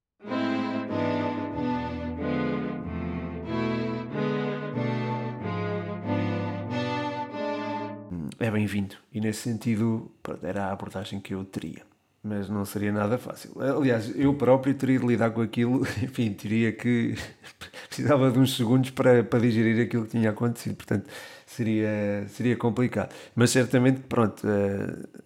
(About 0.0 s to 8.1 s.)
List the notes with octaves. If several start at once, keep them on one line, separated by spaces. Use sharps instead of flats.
A2 G#3 C4 E4
G#2 E3 G#3 B3 D4
E2 B2 B3 D4
D3 F3 G#3 B3
E2 C3 F3 A3
B2 A3 E4
D3 G#3 B3
B2 A3 D4
G#2 F3 G#3
G#2 F3 B3 D4
B2 B3 D4
A2 G#3 D4